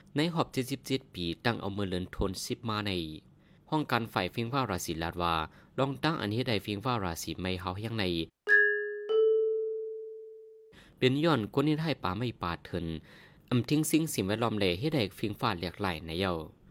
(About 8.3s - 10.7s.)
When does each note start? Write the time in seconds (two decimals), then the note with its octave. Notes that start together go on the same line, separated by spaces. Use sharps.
8.47 G#4 G#6 A6
9.09 A4